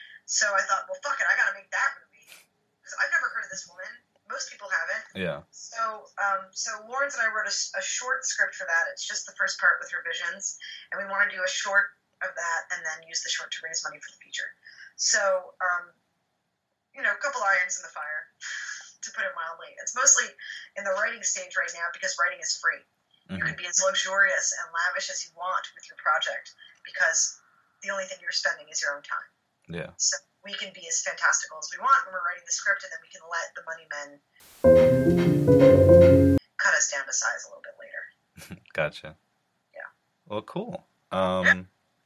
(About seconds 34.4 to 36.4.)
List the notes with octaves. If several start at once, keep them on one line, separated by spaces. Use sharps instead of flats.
E2 C5
C3
F3
D3
C#3 B4
C5
F#2
C5
F3 C5
C#3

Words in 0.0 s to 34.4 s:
So I thought, well, fuck it, I got to make that movie because I've never heard of this woman. Most people haven't. Yeah. So, um, so Lawrence and I wrote a, a short script for that. It's just the first part with her visions, and we want to do a short of that, and then use the short to raise money for the feature. So, um, you know, a couple irons in the fire, to put it mildly. It's mostly in the writing stage right now because writing is free. You Mhm. can be as luxurious and lavish as you want with your project because the only thing you're spending is your own time. Yeah. So we can be as fantastical as we want when we're writing the script, and then we can let the money men